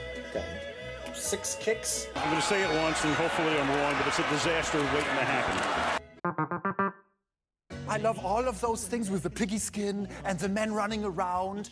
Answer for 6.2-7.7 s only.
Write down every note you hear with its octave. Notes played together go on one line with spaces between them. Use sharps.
F3
D#3
F3
G3
G3